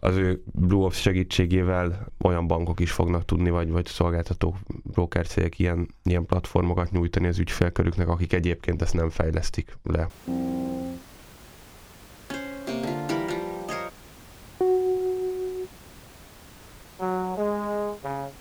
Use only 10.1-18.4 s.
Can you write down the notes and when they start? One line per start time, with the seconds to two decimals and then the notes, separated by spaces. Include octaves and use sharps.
10.27 C2 F2 C4
12.30 C#4 C5
12.67 C3 A#3
12.83 D3 F4
13.09 E3 G3 A#4 B5
13.28 F3 G3
13.68 A#4 C5 C#5 D#5
14.61 F#4
17.00 F#3
17.37 G#3
18.04 C#3